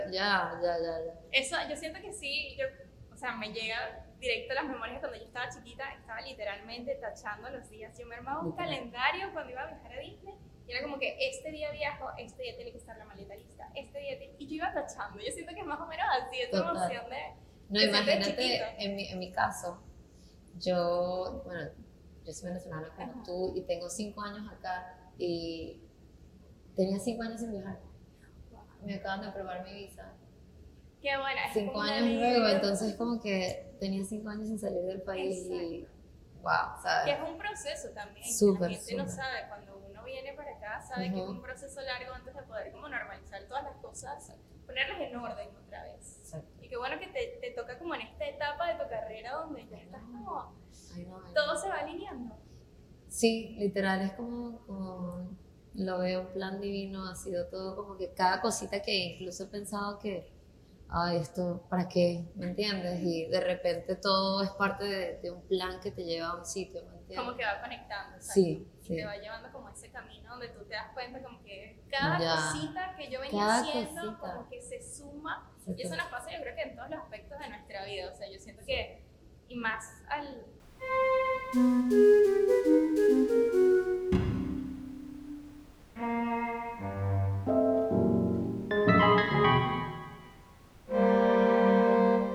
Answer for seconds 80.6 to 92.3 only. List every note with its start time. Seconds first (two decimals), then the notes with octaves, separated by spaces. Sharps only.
80.82 C5
81.53 B3
81.91 G#4
82.24 G4
82.48 B4
82.65 D#4
82.96 G#4
83.09 C4
83.28 A#4
83.52 F#4
84.12 C4 D4
85.96 A#3
86.78 G2
87.46 C4 A4 D#5 E5
87.90 F#2 A#2 E3 G3
88.71 G#3 A6
88.86 A#1 F#2 A3 D#5 E6 B6
88.99 G#4 D#5 B5 C6
89.18 G#6 A#6 C7
89.31 D2 G#4
89.44 E2 B2 G5 B5 C#6
90.90 G3 A#3 C5